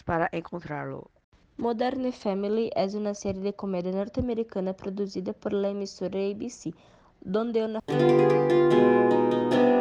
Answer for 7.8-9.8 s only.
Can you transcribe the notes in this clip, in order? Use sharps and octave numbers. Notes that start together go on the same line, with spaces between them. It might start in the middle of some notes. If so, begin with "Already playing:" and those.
D3 G3 B3
F4
G4
G#4
G4
F4
B2 G#3 B3
D#4
D#4
C3 G3 B3 D4